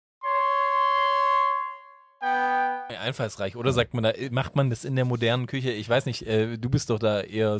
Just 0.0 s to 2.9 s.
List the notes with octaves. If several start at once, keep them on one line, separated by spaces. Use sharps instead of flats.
C#5 C6
B3 G5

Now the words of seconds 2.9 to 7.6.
einfallsreich, oder sagt man da, macht man das in der modernen Küche? Ich weiß nicht, äh, du bist doch da eher